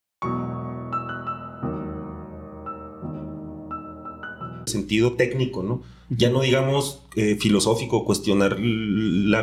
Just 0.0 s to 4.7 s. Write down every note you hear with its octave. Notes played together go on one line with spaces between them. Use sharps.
E1 E2 B2 F#3 C#6
E6
F#6
E6
E1 D#2 D#3 F#3
E6
E1 D#2 D#3
E6
E6
F#6
E2 B2 F#3 E6